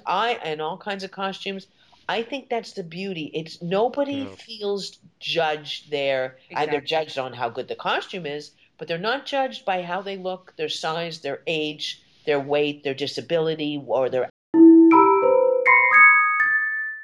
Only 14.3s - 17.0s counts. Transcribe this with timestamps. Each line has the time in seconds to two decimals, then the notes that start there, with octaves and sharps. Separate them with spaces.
14.54 E4
14.91 G4 A#5 B5 E6 D7
15.22 B4 C5
15.66 B5 C6 A#6 C7 C#7
15.91 D#6 G#6 C#7
16.40 A6